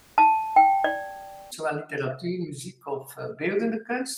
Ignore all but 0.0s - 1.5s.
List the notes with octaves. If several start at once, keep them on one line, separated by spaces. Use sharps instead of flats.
A5
G5
D5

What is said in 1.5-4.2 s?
Zowel literatuur, muziek of eh, beeldende kunst.